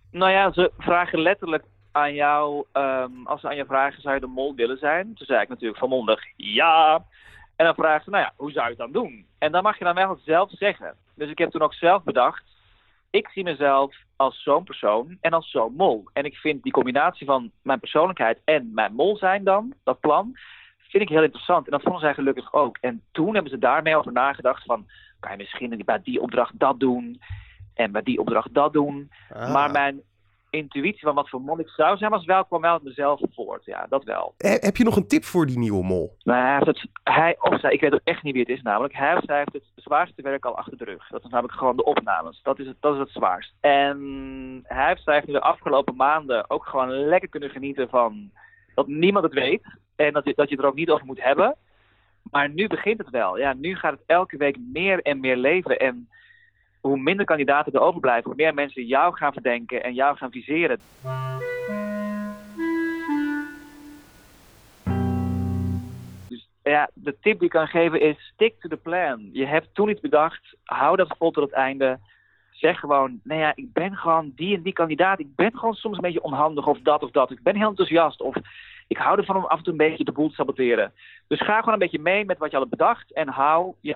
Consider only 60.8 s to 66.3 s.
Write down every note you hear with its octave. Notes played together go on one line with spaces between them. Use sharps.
C3
B4
G#3
E4
D4
F#2 B2 G4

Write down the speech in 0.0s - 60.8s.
Nou ja, ze vragen letterlijk aan jou, ehm, als ze aan je vragen, zou je de mol willen zijn? Toen zei ik natuurlijk volmondig ja. En dan vragen ze, nou ja, hoe zou je het dan doen? En dan mag je dan wel zelf zeggen. Dus ik heb toen ook zelf bedacht, ik zie mezelf als zo'n persoon en als zo'n mol. En ik vind die combinatie van mijn persoonlijkheid en mijn mol zijn dan, dat plan, vind ik heel interessant. En dat vonden zij gelukkig ook. En toen hebben ze daarmee over nagedacht van, kan je misschien bij die opdracht dat doen en bij die opdracht dat doen. Ah. Maar mijn intuïtie van wat voor mol ik zou zijn, was wel, kwam wel uit mezelf voort. Ja, dat wel. He- Heb je nog een tip voor die nieuwe mol? Maar hij heeft het, hij of zij, ik weet ook echt niet wie het is namelijk, hij of zij heeft het zwaarste werk al achter de rug. Dat is namelijk gewoon de opnames. Dat is het, dat is het zwaarst. En hij of zij heeft nu de afgelopen maanden ook gewoon lekker kunnen genieten van dat niemand het weet. En dat je, dat je er ook niet over moet hebben. Maar nu begint het wel. Ja, nu gaat het elke week meer en meer leven. En hoe minder kandidaten er overblijven, hoe meer mensen jou gaan verdenken en jou gaan viseren.